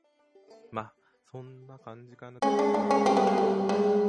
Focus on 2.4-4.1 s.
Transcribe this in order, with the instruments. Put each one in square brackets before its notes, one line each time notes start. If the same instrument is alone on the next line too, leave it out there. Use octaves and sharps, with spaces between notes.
[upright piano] G#3 [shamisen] C#4
[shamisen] D4
[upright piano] G#3 [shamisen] D4
[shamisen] C#4
[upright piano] G3 [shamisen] C4
[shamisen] B3
A#3
[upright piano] G3 [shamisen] A3
[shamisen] G3 [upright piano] G#3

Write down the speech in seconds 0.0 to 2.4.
まあ、そんな感じかな。